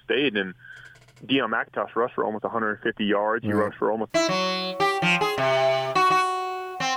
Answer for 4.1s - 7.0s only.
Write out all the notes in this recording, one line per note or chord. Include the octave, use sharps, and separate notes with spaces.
E4
F#3
G4
F3
G#4
C3
F#4
F#4
C4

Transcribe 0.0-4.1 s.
State and Deon McIntosh rushed for almost 150 yards. He right. rushed for almost